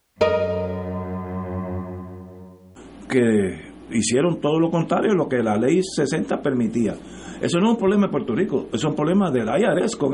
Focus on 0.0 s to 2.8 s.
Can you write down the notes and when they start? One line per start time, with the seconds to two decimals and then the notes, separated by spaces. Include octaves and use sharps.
0.21 F#2 A#4 D#5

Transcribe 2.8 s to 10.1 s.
que hicieron todo lo contrario de lo que la ley 60 permitía. Eso no es un problema de Puerto Rico, eso es un problema del IRS con